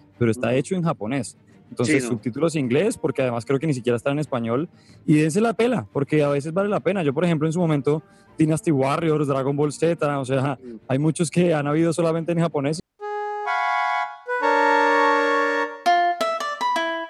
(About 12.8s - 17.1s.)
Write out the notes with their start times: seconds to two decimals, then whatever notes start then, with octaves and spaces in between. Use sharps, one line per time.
13.01 G#4
13.46 F5 F#5 G#5 B5 C#6
14.28 B4
14.42 D4 A#4 C#5 A5 A#5 C#6
15.86 F4
16.21 E5
16.40 D5
16.61 B5
16.76 E4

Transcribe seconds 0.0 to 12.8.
pero está hecho en japonés. Entonces, Sí, ¿no? subtítulos inglés, porque además creo que ni siquiera está en español. Y dense la pela, porque a veces vale la pena. Yo, por ejemplo, en su momento, Dynasty Warriors, Dragon Ball Z, o sea, hay muchos que han habido solamente en japonés